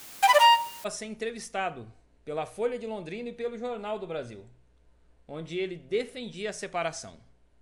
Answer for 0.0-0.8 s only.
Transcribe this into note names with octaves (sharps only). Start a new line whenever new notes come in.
G5
B5
D5
A#5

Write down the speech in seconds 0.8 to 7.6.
a ser entrevistado pela Folha de Londrina e pelo Jornal do Brasil, onde ele defendia a separação.